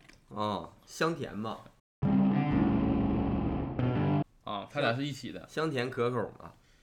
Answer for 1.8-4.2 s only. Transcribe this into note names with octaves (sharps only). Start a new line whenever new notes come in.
C#3 G3 C4
D3
D#1 C2 A2 C#4
B2
G2 D3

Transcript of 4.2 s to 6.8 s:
啊，它俩是一起的，香甜可口嘛，